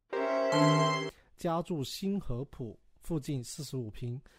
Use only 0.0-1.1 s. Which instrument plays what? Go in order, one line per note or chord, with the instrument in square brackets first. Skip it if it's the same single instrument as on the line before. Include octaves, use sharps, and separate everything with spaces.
[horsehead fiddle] C#4 E5 [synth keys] G4 A#4 C5
[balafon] D#3 D4 B4 [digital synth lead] C6